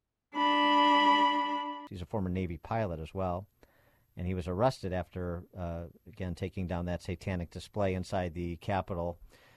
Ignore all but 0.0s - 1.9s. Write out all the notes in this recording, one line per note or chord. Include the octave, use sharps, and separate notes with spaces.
D4 B5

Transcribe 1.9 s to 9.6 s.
He's a former Navy pilot as well. And he was arrested after, uh, again, taking down that satanic display inside the Capitol